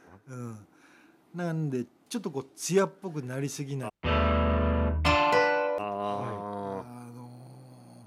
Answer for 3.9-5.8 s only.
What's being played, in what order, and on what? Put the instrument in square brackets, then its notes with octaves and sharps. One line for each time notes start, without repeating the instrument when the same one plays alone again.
[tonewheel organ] D#2 [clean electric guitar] B2 G3 A3
[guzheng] D4 F4 [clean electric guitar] F#5 A5 C6
[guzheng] B4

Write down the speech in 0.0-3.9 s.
うん、なんでちょっとこう艶っぽくなりすぎない。